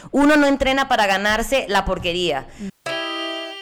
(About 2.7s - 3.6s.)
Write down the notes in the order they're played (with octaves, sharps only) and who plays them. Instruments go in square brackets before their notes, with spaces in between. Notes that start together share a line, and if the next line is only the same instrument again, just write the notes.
[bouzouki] E4 D#5 [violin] G4 F7